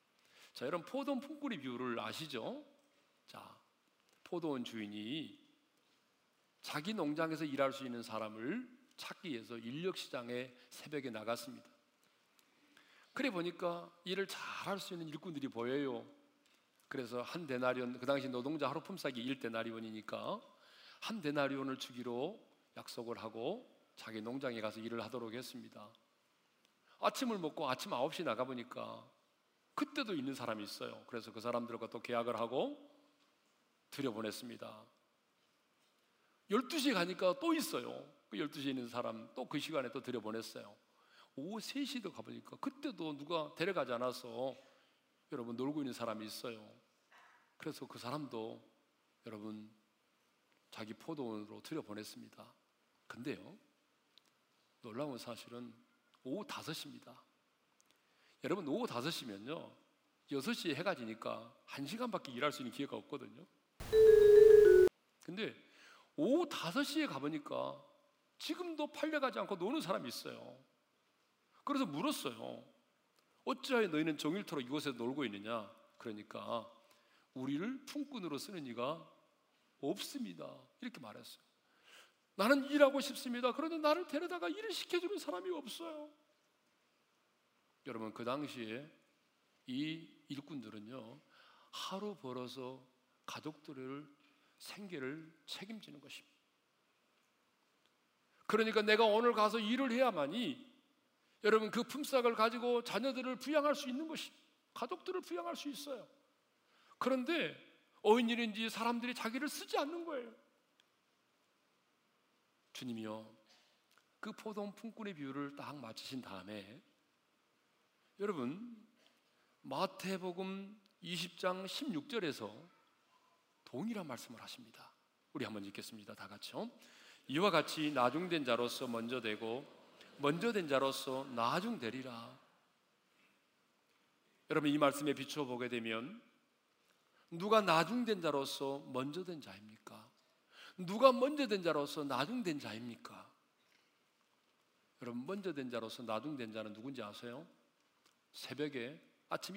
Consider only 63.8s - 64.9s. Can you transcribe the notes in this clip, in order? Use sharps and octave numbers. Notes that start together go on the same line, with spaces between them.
A4
G#4
G#4
A4
G#4
F#4